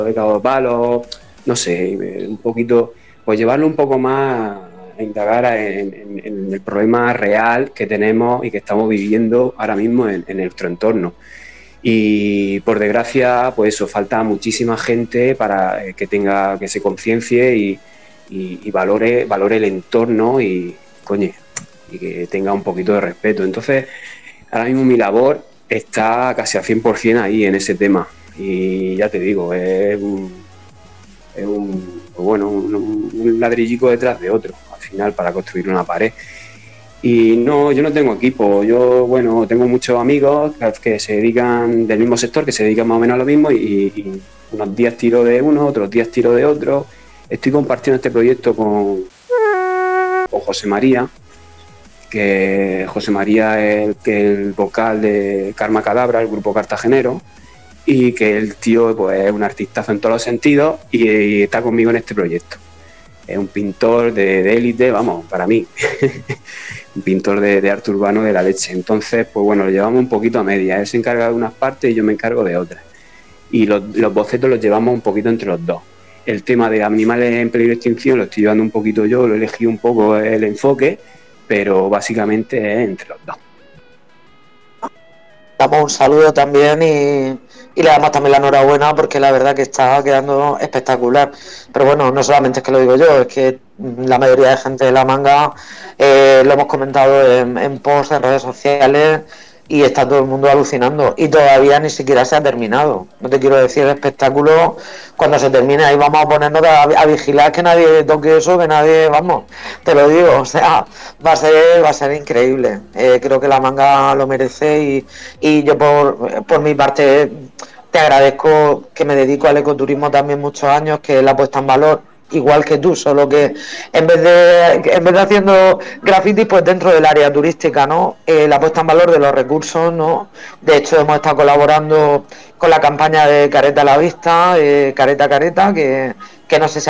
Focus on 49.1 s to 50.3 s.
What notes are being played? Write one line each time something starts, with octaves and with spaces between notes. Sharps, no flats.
B4
A4
G#4
F#4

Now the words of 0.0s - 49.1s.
de Cabo Palo, no sé, un poquito, pues llevarlo un poco más indagar en, el problema real que tenemos y que estamos viviendo ahora mismo en, nuestro entorno. Y por desgracia, pues eso, falta muchísima gente para eh, que tenga, que se conciencie y, valore, valore el entorno y, coño, y que tenga un poquito de respeto. Entonces, ahora mismo mi labor está casi al 100% ahí en ese tema. Y ya te digo, es un bueno, un ladrillico detrás de otro final para construir una pared. Y no, yo no tengo equipo, yo, bueno, tengo muchos amigos que se dedican del mismo sector, que se dedican más o menos a lo mismo y, unos días tiro de uno, otros días tiro de otro. Estoy compartiendo este proyecto con,